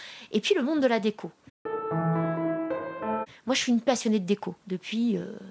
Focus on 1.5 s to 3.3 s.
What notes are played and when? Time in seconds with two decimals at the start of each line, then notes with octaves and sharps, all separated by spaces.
1.65 A4
1.91 E3
2.15 E4
2.37 E4
2.70 C5
3.02 A3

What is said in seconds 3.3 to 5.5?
Moi, je suis une passionnée de déco depuis